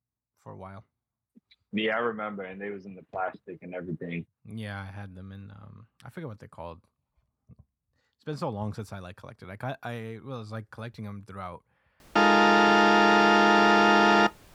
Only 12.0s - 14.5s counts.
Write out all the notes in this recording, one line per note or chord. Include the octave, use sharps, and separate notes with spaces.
G#3 D#4 F4 A4 A#4 F5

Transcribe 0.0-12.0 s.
for a while. Yeah, I remember, and they was in the plastic and everything. Yeah, I had them in. Um, I forget what they're called. It's been so long since I like collected. Like I, I was like collecting them throughout